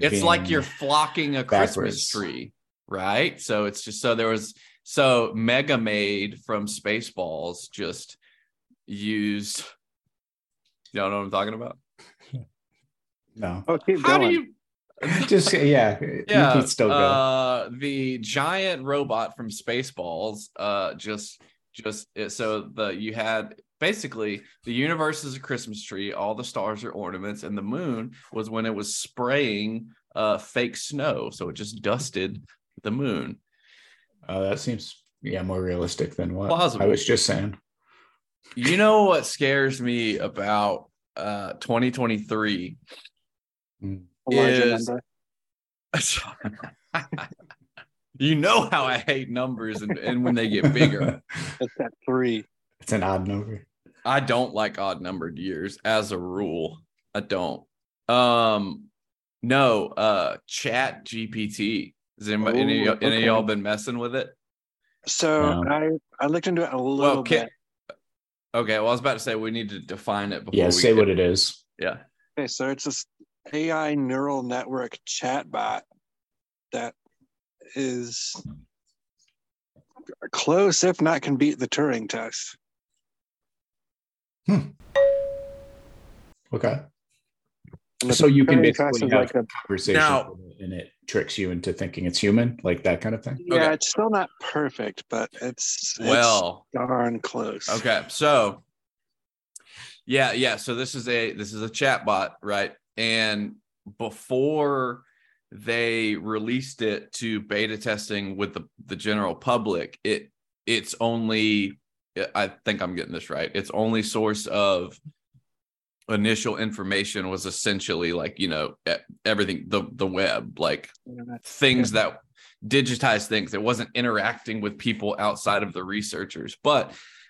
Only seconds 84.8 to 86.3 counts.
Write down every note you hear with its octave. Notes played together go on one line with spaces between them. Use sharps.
C#5